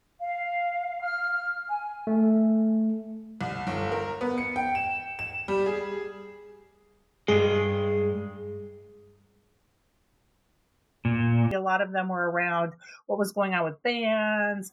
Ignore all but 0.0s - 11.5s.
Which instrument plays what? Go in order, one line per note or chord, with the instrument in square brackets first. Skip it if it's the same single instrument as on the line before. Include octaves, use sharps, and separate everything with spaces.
[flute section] F5
F6
G#5
[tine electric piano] A3
[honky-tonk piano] C2
G1
A#4
B3
C#7
G5
E7
E7
G3
G#4
[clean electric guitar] G2 G#3 [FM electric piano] G#4
[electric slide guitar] A#2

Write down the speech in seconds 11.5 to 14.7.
A lot of them were around what was going on with bands,